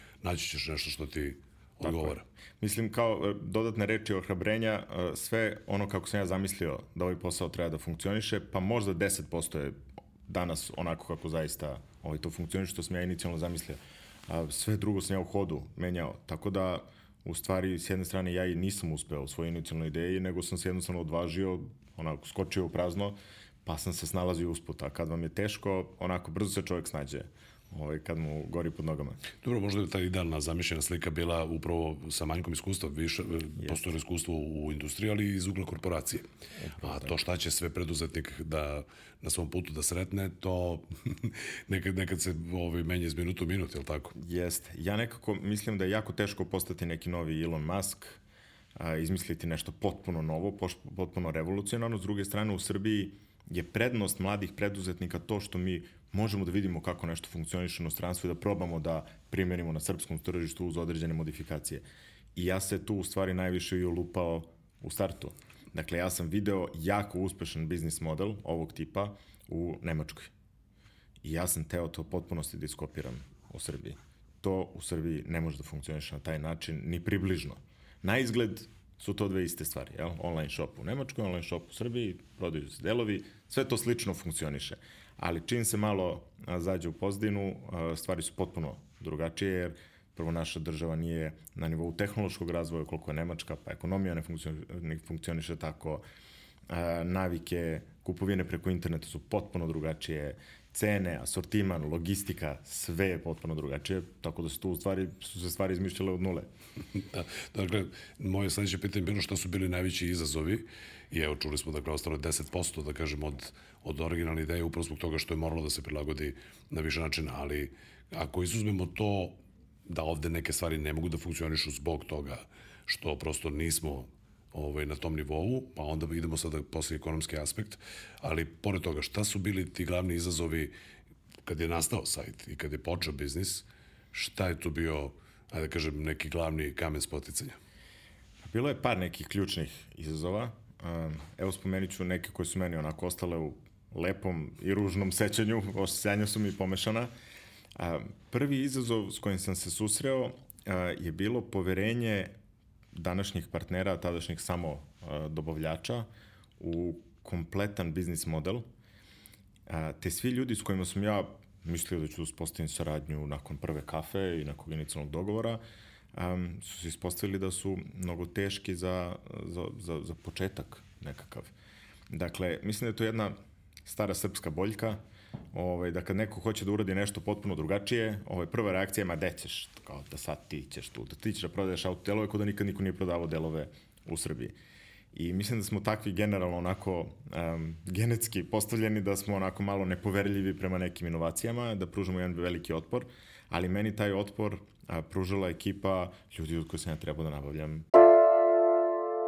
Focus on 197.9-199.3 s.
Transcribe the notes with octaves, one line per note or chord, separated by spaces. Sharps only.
F4 A4 D5 E5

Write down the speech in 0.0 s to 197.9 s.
naći ćeš nešto što ti odgovara. Tako. Mislim, kao e, dodatne reči ohrabrenja, e, sve ono kako sam ja zamislio da ovaj posao treba da funkcioniše, pa možda 10% je danas onako kako zaista ovaj, to funkcioniše, što sam ja inicijalno zamislio. A sve drugo sam ja u hodu menjao, tako da u stvari, s jedne strane, ja i nisam uspeo u svojoj inicijalnoj ideji, nego sam se jednostavno odvažio, onako, skočio u prazno, pa sam se snalazio usput, a kad vam je teško, onako, brzo se čovjek snađe ovaj, kad mu gori pod nogama. Dobro, možda je ta idealna zamišljena slika bila upravo sa manjkom iskustva, više, yes. postoje iskustvo u industriji, ali iz ugla korporacije. A to šta će sve preduzetnik da na svom putu da sretne, to nekad, nekad se ovaj, menja iz minuta u minut, je li tako? Jeste. Ja nekako mislim da je jako teško postati neki novi Elon Musk, a, izmisliti nešto potpuno novo, potpuno revolucionarno. S druge strane, u Srbiji je prednost mladih preduzetnika to što mi možemo da vidimo kako nešto funkcioniše u inostranstvu i da probamo da primjerimo na srpskom tržištu uz određene modifikacije. I ja se tu u stvari najviše i ulupao u startu. Dakle, ja sam video jako uspešan biznis model ovog tipa u Nemačkoj. I ja sam teo to potpunosti da iskopiram u Srbiji. To u Srbiji ne može da funkcioniše na taj način, ni približno. Na izgled su to dve iste stvari, jel? Online shop u Nemačkoj, online shop u Srbiji, prodaju se delovi, sve to slično funkcioniše. Ali čim se malo zađe u pozdinu, stvari su potpuno drugačije, jer prvo naša država nije na nivou tehnološkog razvoja koliko je Nemačka, pa ekonomija ne, funkcioniše, ne funkcioniše tako, navike kupovine preko interneta su potpuno drugačije, cene, asortiman, logistika, sve je potpuno drugačije, tako da su tu stvari, su se stvari izmišljale od nule. da, dakle, moje sledeće pitanje bilo šta su bili najveći izazovi i evo čuli smo dakle ostalo 10% da kažem od, od originalne ideje upravo zbog toga što je moralo da se prilagodi na više načina, ali ako izuzmemo to da ovde neke stvari ne mogu da funkcionišu zbog toga što prosto nismo ovaj, na tom nivou, pa onda idemo sada posle ekonomski aspekt, ali pored toga šta su bili ti glavni izazovi kad je nastao sajt i kad je počeo biznis, šta je tu bio, ajde da kažem, neki glavni kamen spoticanja? Bilo je par nekih ključnih izazova. Evo spomenut ću neke koje su meni onako ostale u lepom i ružnom sećanju, osjećanja su mi pomešana. Prvi izazov s kojim sam se susreo je bilo poverenje današnjih partnera, tadašnjih samo uh, dobavljača u kompletan biznis model, uh, te svi ljudi s kojima sam ja mislio da ću uspostaviti saradnju nakon prve kafe i nakon inicijalnog dogovora, um, su se ispostavili da su mnogo teški za, za, za, za početak nekakav. Dakle, mislim da je to jedna stara srpska boljka, ovaj, da kad neko hoće da uradi nešto potpuno drugačije, ovaj, prva reakcija je, ma ćeš, kao da sad ti ćeš tu, da ti ćeš da prodaješ auto delove, kod da nikad niko nije prodavao delove u Srbiji. I mislim da smo takvi generalno onako um, genetski postavljeni da smo onako malo nepoverljivi prema nekim inovacijama, da pružamo jedan veliki otpor, ali meni taj otpor a, pružala ekipa ljudi od koje sam ja trebao da nabavljam